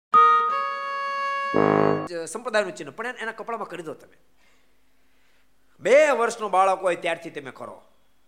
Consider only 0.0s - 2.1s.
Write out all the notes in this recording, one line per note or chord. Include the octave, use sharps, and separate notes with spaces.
A#4 D#6
C#5
G#1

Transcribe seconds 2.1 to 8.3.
સંપ્રદાયનું ચિહ્ન, પણ એના કપડામાં કરી દો તમે. બે વર્ષનો બાળક હોય ત્યારથી તમે કરો.